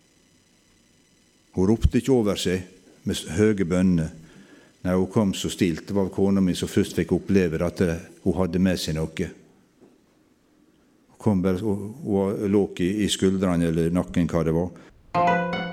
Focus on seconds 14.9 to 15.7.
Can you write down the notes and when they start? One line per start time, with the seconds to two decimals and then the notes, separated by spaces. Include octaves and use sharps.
15.14 F3
15.27 B4
15.53 F#5